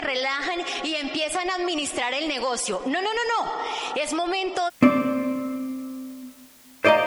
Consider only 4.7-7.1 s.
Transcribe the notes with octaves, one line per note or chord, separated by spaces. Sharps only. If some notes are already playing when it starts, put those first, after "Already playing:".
C4 D5
C5 D5 D#5 F5 A#5